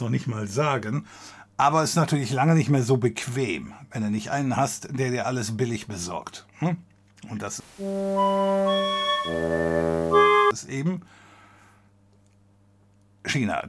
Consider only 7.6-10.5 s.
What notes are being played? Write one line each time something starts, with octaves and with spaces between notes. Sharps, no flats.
G3
B5
D5 C#6
E2 D5
G#4 C6 D6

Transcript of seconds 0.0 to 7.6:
noch nicht mal sagen. Aber es ist natürlich lange nicht mehr so bequem, wenn du nicht einen hast, der dir alles billig besorgt. Hm? Und das